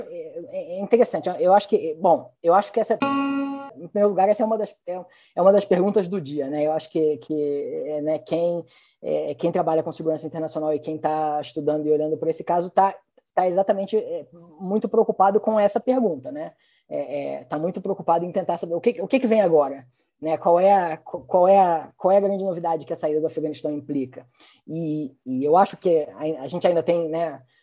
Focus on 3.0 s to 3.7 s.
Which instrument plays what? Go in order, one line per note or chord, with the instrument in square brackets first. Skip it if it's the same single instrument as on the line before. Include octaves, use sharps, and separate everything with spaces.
[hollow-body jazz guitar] C#4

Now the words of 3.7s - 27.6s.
em primeiro lugar, essa é uma das, é, é uma das perguntas do dia, né? Eu acho que, que né, quem, é, quem trabalha com segurança internacional e quem está estudando e olhando para esse caso está tá exatamente é, muito preocupado com essa pergunta, né? Está é, é, muito preocupado em tentar saber o que, o que, que vem agora, né? Qual é a, qual é a, qual é a grande novidade que a saída do Afeganistão implica? E, e eu acho que a, a gente ainda tem, né?